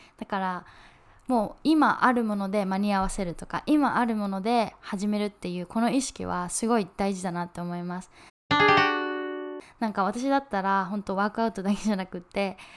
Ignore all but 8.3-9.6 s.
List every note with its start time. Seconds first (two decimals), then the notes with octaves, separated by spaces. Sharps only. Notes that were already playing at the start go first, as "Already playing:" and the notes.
8.51 D4
8.60 G#4
8.68 G4
8.77 F#4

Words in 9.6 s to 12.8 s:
なんか私だったら本当ワークアウトだけじゃなくって、